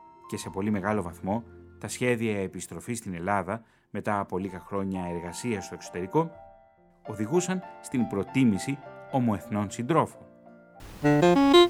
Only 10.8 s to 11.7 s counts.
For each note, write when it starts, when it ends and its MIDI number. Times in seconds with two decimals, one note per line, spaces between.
11.04 11.19 50
11.22 11.34 53
11.35 11.53 61
11.53 11.63 65